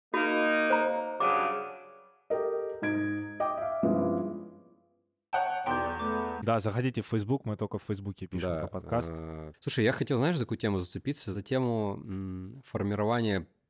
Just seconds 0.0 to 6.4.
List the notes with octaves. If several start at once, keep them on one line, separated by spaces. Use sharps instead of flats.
A#3 D#4 F#4
C5 A#5
G2 C#3 F#3 D6
G4 A4 A#4 D#5
G#2 D#4 G#6 D7
D#5 G5 D6
E5 F5
G2 F3 G#3 B3 C#4 E4
C#5 F#5 G5 A5
B1 E2 D5 G5 C6 G6
A3 B3 D6